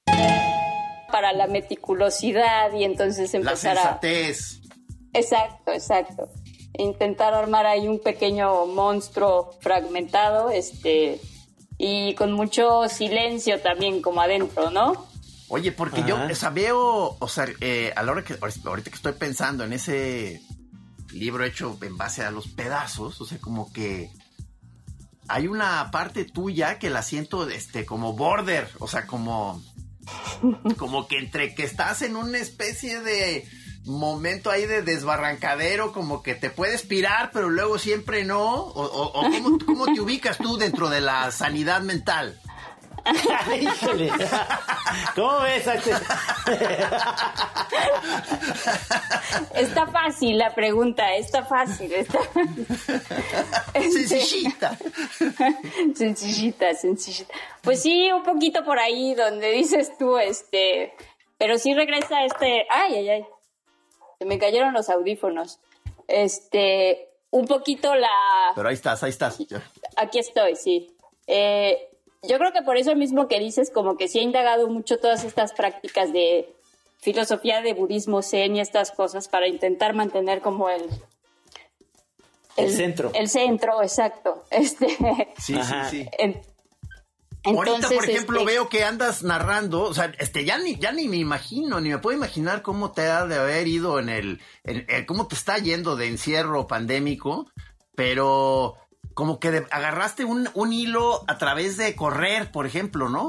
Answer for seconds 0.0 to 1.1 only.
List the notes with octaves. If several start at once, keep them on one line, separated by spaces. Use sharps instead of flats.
G#5
A4
E5
F5
G#5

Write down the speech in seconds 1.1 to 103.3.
para la meticulosidad y entonces empezar la sensatez. Exacto, exacto. Intentar armar ahí un pequeño monstruo fragmentado, este, y con mucho silencio también como adentro, ¿no? Oye, porque yo, o sea, veo, o sea, eh, a la hora que, ahorita que estoy pensando en ese libro hecho en base a los pedazos, o sea, como que hay una parte tuya que la siento, este, como border, o sea, como, como que entre que estás en una especie de momento ahí de desbarrancadero, como que te puedes pirar, pero luego siempre no? ¿O, ¿cómo, te ubicas tú dentro de la sanidad mental? ¿Cómo ves? Está fácil la pregunta, está fácil. Está... Sencillita. sencillita, sencillita. Pues sí, un poquito por ahí donde dices tú, este, pero sí regresa este, ay, ay, ay, se me cayeron los audífonos. Este, un poquito la... Pero ahí estás, ahí estás. Aquí estoy, sí. Eh, yo creo que por eso mismo que dices, como que sí he indagado mucho todas estas prácticas de filosofía de budismo zen y estas cosas para intentar mantener como el... El, centro. El centro, exacto. Este, sí, sí, sí. Ahorita, por ejemplo, este, veo que andas narrando, o sea, este, ya ni, ya ni me imagino, ni me puedo imaginar cómo te ha de haber ido en el, cómo te está yendo de encierro pandémico, pero como que agarraste un, un, hilo a través de correr, por ejemplo, ¿no?